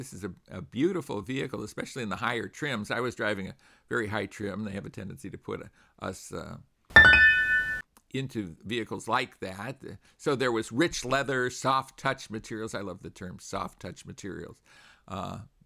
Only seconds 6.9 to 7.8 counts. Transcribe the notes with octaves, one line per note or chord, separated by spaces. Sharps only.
A6
F#6
D#7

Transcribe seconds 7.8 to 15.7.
into vehicles like that. So there was rich leather, soft touch materials. I love the term soft touch materials. Uh,